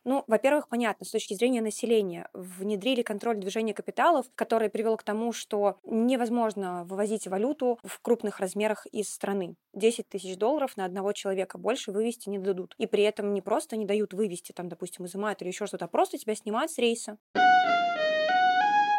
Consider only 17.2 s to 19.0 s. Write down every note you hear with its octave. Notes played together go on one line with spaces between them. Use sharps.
F#5
F5
D#5
F#5
G#5